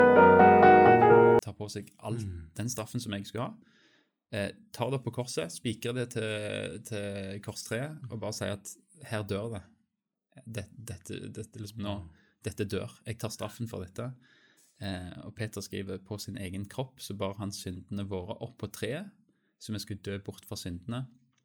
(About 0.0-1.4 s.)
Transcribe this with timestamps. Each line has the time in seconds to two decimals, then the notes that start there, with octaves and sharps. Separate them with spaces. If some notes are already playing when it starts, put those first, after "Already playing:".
Already playing: F#2 D#3 G#3 B3 B4
0.16 F#2 A#4
0.39 G#3 F#4
0.63 D#3 F#4
0.85 A#2 F#4
1.02 G#4
1.09 A#2 A#4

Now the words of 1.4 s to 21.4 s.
tar på seg all den straffen som jeg skulle ha. Eh, tar det på korset, spikrer det til, til korstreet og bare sier at her dør det. Dette, dette, dette, liksom nå, dette dør. Jeg tar straffen for dette. Eh, og Peter skriver på sin egen kropp så bar han syndene våre opp på treet, så vi skulle dø bort fra syndene